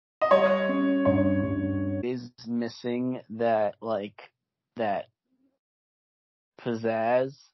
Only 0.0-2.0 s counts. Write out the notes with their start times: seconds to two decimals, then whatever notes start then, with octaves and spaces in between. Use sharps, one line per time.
0.21 D#5
0.31 G3 C#5
0.69 C#4
1.05 G2 C#5
1.43 G2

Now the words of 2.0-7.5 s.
is missing that like that pizzazz,